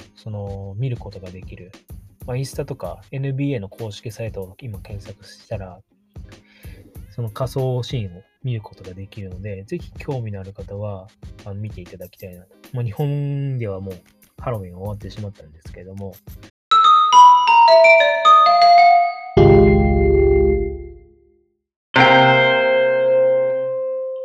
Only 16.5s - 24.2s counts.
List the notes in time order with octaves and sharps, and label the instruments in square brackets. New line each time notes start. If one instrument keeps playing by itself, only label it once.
[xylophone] E6
D#6
B5
A#5
E5
D7
D5
D#6
F5
F5
F#5
[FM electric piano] G#1 C#2 G#3 F4 G4 C7
[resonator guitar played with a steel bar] C3 A#3 G5 [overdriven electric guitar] C5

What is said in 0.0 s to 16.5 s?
その見ることができる、まあ、インスタとか NBA の公式サイトを今検索したら、その仮装シーンを見ることができるので、ぜひ興味のある方はあの見ていただきたいなと。まあ、日本ではもうハロウィン終わってしまったんですけれども、